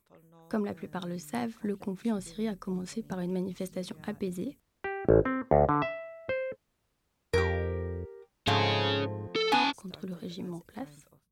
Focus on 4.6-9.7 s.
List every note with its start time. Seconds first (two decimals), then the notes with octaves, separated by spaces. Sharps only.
4.84 G4
5.09 A1
5.25 C4
5.51 D2
5.69 D3
5.82 E5
6.29 C5
7.33 F2 G4 A#4
8.47 G#2 F3 A3 C4 C#4 G#4
9.36 A4
9.52 B3 C#4 G#5 A5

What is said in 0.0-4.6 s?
Comme la plupart le savent, le conflit en Syrie a commencé par une manifestation apaisée